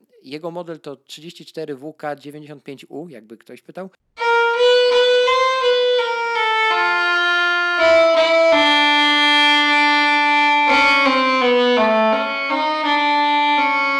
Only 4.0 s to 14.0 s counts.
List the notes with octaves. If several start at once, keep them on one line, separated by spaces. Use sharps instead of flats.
A#4
B4
B4
C5
B4
A#4
A4
F4
E4
E4
D4
C#4
C4
B3
A3
C#4
D#4
D4
C#4